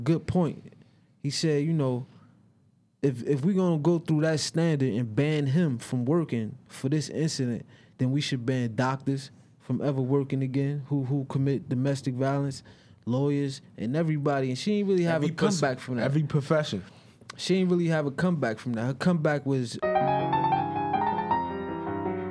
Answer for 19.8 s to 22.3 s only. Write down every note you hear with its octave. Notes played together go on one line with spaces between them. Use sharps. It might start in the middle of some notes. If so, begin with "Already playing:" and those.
F#3 D#5
G5
C#3
G#5
E3 G#5
A5
E3
A5
G5
G2 G#5
G2 G#5
G#3 G5
A#5
A5
F3
A5
F2 A#5
G3
E3
G2
F#3